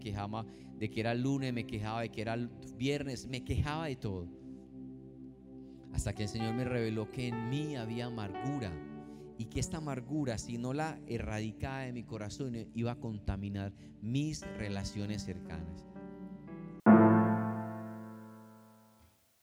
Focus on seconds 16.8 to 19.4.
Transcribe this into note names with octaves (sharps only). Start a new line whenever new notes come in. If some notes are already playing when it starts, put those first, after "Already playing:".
A2 F3 A3